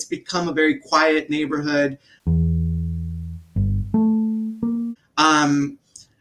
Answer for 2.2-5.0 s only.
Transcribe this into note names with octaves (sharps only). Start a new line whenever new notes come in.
E2
G1
A3
A#3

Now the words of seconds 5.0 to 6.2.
Um,